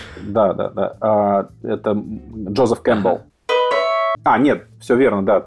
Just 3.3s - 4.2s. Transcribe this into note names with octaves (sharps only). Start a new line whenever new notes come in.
B4 D#5
C#5 E5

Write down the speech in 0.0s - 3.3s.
да, да, да. А, это Джозеф Кэмпбелл.